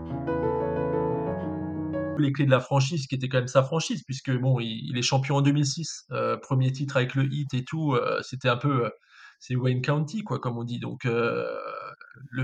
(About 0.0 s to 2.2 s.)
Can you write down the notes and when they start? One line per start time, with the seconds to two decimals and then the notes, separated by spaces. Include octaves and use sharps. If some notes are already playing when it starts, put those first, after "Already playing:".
Already playing: E2
0.10 C#3 E3
0.27 E2 B4
0.43 C#3 E3 A4
0.60 E2 C#5
0.76 C#3 E3 B4
0.93 E2 A4
1.10 C#3 E3
1.26 F#2 C#5
1.43 D#3
1.59 F#2
1.76 D#3
1.93 C#5